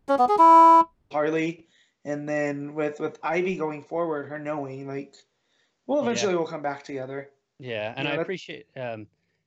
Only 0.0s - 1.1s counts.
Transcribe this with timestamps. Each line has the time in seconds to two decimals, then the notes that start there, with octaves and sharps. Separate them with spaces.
0.09 C#4
0.19 B3
0.28 G#4
0.38 E4